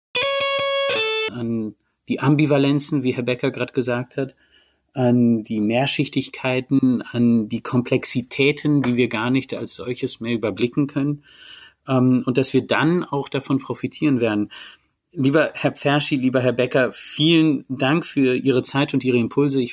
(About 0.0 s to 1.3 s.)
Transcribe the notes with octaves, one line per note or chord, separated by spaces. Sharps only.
B4
C#5
C#5
C#5
B4
A4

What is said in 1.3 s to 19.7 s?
an die Ambivalenzen, wie Herr Becker gerade gesagt hat, an die Mehrschichtigkeiten, an die Komplexitäten, die wir gar nicht als solches mehr überblicken können, ähm, und dass wir dann auch davon profitieren werden. Lieber Herr Pferschi, lieber Herr Becker, vielen Dank für Ihre Zeit und Ihre Impulse. Ich